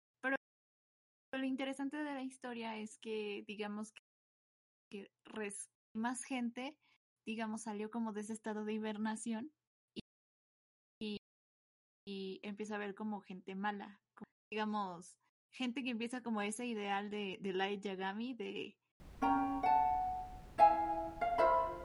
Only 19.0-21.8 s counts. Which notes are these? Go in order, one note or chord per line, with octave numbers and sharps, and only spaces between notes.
C#4 G5 A#5
F#5 A5
E4 E5 F5 G#5
F5
F4 C5 E5 B5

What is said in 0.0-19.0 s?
Pero lo interesante de la historia es que, digamos, que, que res- más gente, digamos, salió como de ese estado de hibernación y empieza a ver como gente mala, como, digamos, gente que empieza como ese ideal de, de Light Yagami, de